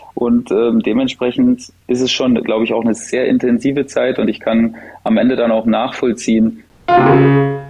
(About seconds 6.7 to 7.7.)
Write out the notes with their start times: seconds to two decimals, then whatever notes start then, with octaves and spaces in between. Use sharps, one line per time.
6.88 F4
6.97 C3
7.06 C#3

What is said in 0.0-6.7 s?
Und ähm, dementsprechend ist es schon, glaube ich, auch eine sehr intensive Zeit. Und ich kann am Ende dann auch nachvollziehen,